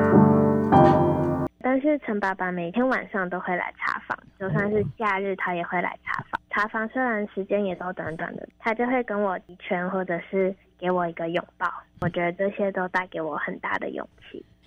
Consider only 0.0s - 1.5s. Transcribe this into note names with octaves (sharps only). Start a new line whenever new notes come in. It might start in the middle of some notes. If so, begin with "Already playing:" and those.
Already playing: G2 D3 A3
G2 D3 A3
G1 F2 C3 D#3 G5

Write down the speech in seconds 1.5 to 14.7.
但是陈爸爸每天晚上都会来查房，就算是假日他也会来查房。查房虽然时间也都短短的，他就会跟我一拳，或者是给我一个拥抱。我觉得这些都带给我很大的勇气，